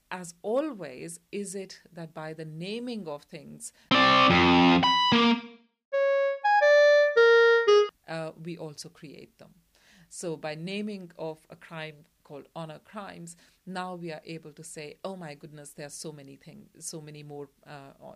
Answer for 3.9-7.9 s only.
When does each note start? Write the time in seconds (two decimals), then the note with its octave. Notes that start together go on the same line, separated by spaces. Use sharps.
3.92 C4 D5
4.30 F2
4.84 B5
5.12 A#3
5.93 C#5
6.44 G#5
6.62 D5
7.17 A#4
7.68 G#4